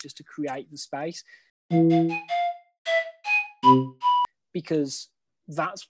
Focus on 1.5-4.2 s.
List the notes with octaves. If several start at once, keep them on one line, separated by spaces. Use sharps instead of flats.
E3 F5
F5
G#5
F5
E5
G#5
C3 B5
B5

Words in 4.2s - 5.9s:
because that's